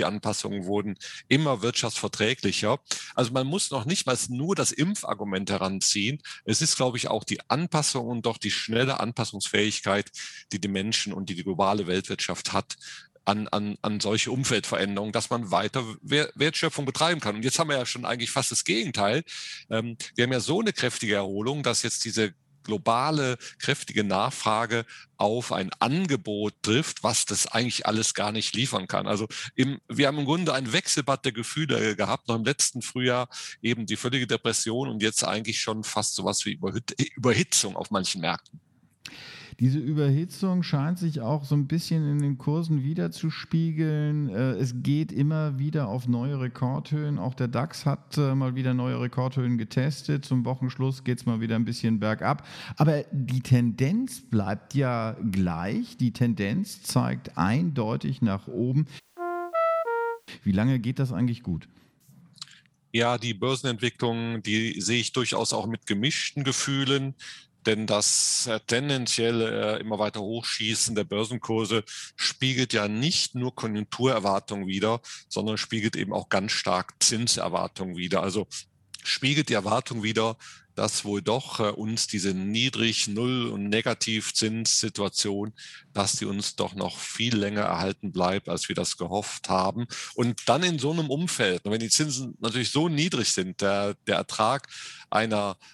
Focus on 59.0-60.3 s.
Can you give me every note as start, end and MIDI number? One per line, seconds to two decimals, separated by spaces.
59.19 59.48 65
59.53 59.81 76
59.85 60.13 70